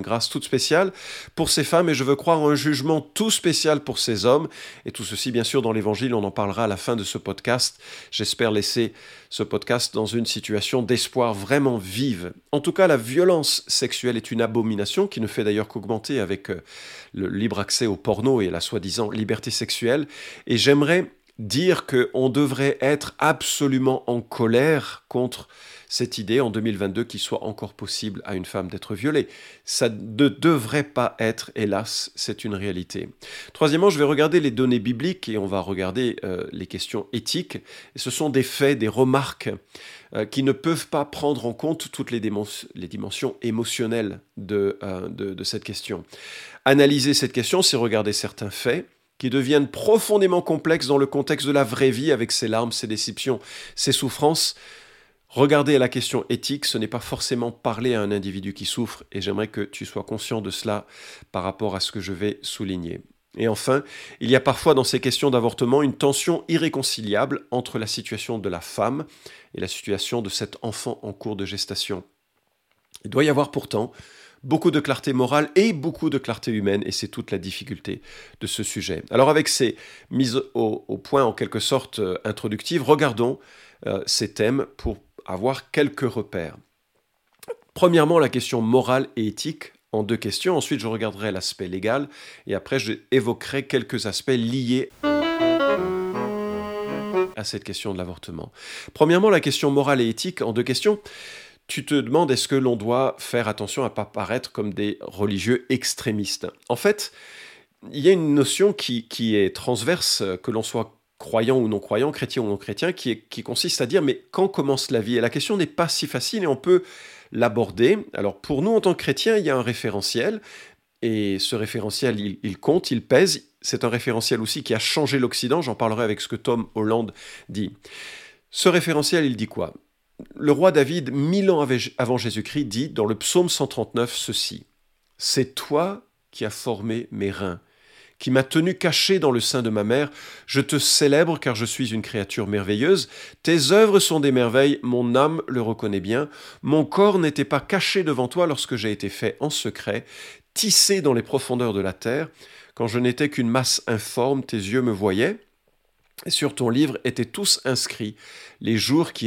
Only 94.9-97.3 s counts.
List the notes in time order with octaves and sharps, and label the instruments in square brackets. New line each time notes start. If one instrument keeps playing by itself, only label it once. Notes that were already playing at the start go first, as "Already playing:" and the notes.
[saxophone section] E2 D4
E4
B2 E4
C#4
G#3
E2 F#3
B2 G#3
E2
C#3 E3
F#3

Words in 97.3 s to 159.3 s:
à cette question de l'avortement. Premièrement, la question morale et éthique en deux questions tu te demandes est-ce que l'on doit faire attention à ne pas paraître comme des religieux extrémistes? En fait, il y a une notion qui, qui est transverse, que l'on soit croyant ou non croyant, chrétien ou non chrétien, qui, est, qui consiste à dire mais quand commence la vie? Et la question n'est pas si facile et on peut l'aborder. Alors pour nous en tant que chrétiens, il y a un référentiel, et ce référentiel, il, il compte, il pèse. C'est un référentiel aussi qui a changé l'Occident, j'en parlerai avec ce que Tom Holland dit. Ce référentiel, il dit quoi? Le roi David, mille ans avant Jésus-Christ, dit dans le psaume 139 ceci C'est toi qui as formé mes reins, qui m'as tenu caché dans le sein de ma mère. Je te célèbre car je suis une créature merveilleuse. Tes œuvres sont des merveilles, mon âme le reconnaît bien. Mon corps n'était pas caché devant toi lorsque j'ai été fait en secret, tissé dans les profondeurs de la terre. Quand je n'étais qu'une masse informe, tes yeux me voyaient. Sur ton livre étaient tous inscrits les jours qui